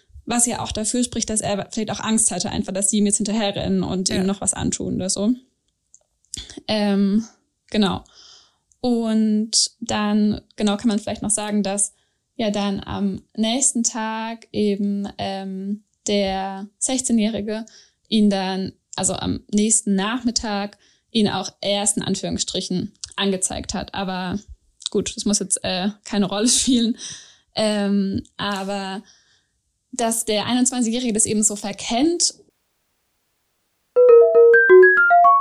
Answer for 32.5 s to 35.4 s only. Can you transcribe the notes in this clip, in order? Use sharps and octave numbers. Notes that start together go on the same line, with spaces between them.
B4
A#4
E5
A#4
G6
F#4
G#6
F6
F5
C#6